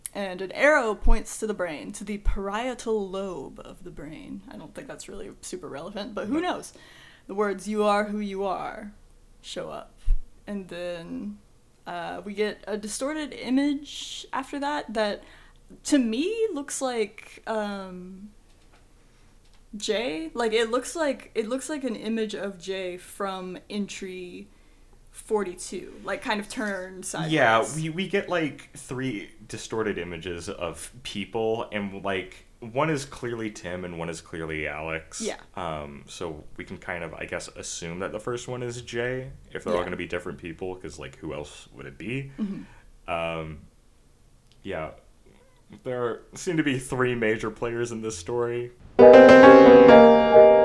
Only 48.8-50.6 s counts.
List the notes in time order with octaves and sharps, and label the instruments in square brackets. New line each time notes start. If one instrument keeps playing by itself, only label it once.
[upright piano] B3 [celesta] G4 A#4 D#5 G#5
[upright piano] C4
C4
[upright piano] C#4 [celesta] G4 A#4 D#5 G#5
[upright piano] B3
[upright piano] A#3 [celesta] G4 A#4 D#5 G#5
[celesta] G4 A#4 D#5 G#5